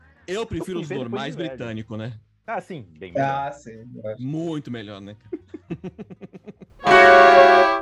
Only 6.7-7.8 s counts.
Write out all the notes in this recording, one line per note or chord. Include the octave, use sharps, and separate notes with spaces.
G#3 E4 F#4 G4 C#5 F5